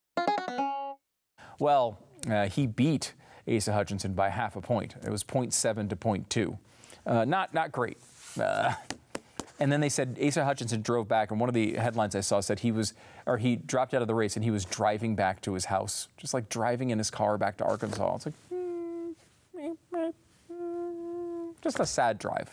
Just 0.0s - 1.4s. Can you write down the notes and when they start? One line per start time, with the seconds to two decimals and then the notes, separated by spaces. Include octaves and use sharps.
0.17 F4
0.27 G#4
0.38 F#4
0.48 B3
0.58 C#4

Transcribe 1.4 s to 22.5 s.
Well, uh, he beat Asa Hutchinson by half a point. It was 0.7 to 0.2. Uh, not not great. Uh, and then they said Asa Hutchinson drove back, and one of the headlines I saw said he was, or he dropped out of the race, and he was driving back to his house, just like driving in his car back to Arkansas. It's like, mm, just a sad drive.